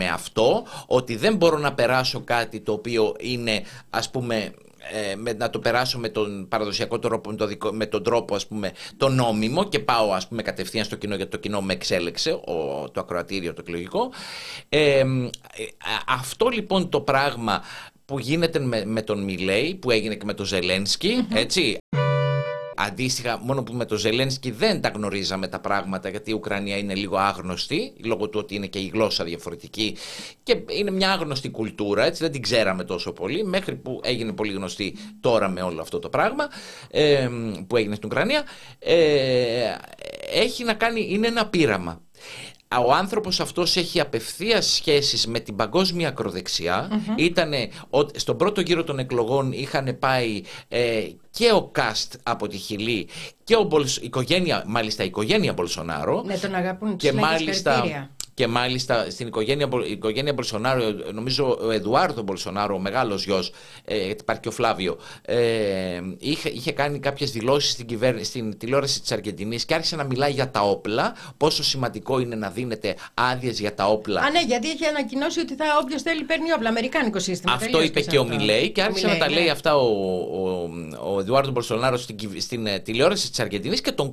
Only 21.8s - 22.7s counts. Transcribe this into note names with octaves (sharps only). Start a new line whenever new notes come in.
C#3 B4 D5